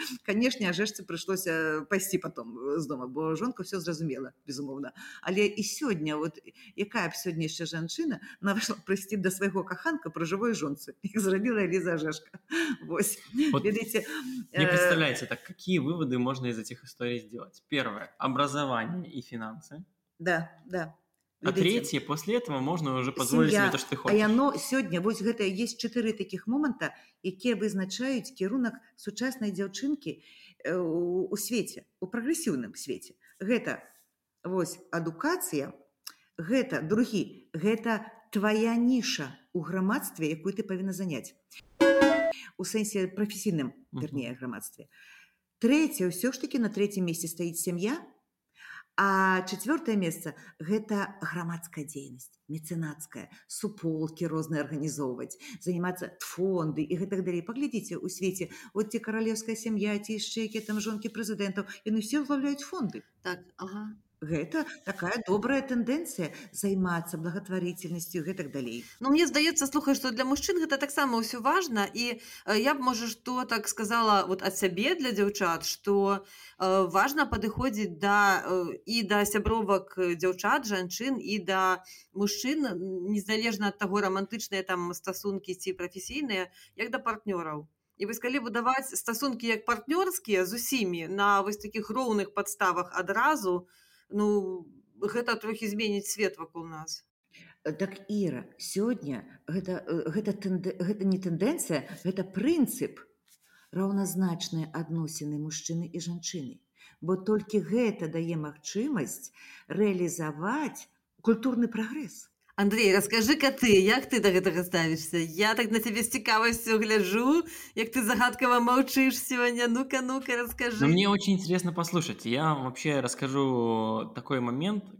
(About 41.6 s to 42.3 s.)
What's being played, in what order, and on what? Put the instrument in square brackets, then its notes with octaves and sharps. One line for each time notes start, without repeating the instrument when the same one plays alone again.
[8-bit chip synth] D4 E4 [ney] C#5
[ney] C#5
[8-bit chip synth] C#4 D#4
[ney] E5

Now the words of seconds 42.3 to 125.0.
У сэнсе прафесійным вернее грамадстве. Третье ўсё ж таки на третьем месте стаіць сям'я а четвертое месца гэта грамадская дзейнасць мецэнацкая суполки розныя арганізоўваць заниматься фонды і гэтак далей. Паглядзіце у свеце вот ці каралеўская сям'я ці яшчэ якія там жонкі прэзідэнтаў яны все ўлаўляюць фонды. Так ага Гэта такая добрая тэндэнцыя займацца благотварительнасцю гэтак далей. Ну мне здаецца слухай што для мужчын гэта таксама ўсё важна. І я б можа што так сказала вот ад сябе для дзяўчат што э, важна падыходзіць да э, і да сябровак дзяўчат жанчын і да мужчын незалежна ад таго рамантычныя там стасункі ці прафесійныя як да партнёраў. І вось калі будаваць стасункі як партнёрскія з усімі на вось такіх роўных падставах адразу, ну гэта трохі зменіць свет вакол нас. Так іра сёння гэта гэта тэнды, гэта не тэндэнцыя гэта прынцып раўназначныя адносіны мужчыны і жанчыны. Бо толькі гэта дае магчымасць рэалізаваць культурны прагрэс Андрей расскажы-ка ты як ты да гэтага ставішся я так на цябе з цікавасцю гляжу як ты загадкава маўчыш сегодня ну-ка ну-ка расскажи Но мне очень интересно послушать я вообще расскажу такой момент